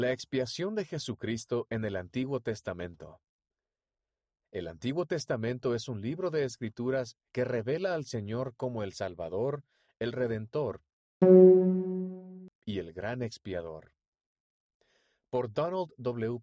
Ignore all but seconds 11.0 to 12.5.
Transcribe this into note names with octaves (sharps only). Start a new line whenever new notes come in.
F#3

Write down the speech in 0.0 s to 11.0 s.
La expiación de Jesucristo en el Antiguo Testamento. El Antiguo Testamento es un libro de escrituras que revela al Señor como el Salvador, el Redentor